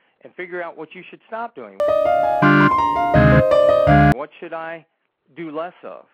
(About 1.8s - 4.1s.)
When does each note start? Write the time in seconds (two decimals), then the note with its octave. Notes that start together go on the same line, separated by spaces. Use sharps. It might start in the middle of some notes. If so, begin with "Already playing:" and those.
Already playing: D5
1.88 D#5
2.05 F5
2.23 G#5
2.42 D3 G3 D4 F4 C6
2.61 C6
2.71 C6
2.78 A#5
2.96 F5
3.14 D2 C3 D#3 G#3 D#5
3.32 C5
3.51 D5
3.69 D#5
3.87 D2 D3 G#3 F5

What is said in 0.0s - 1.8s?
and figure out what you should stop doing.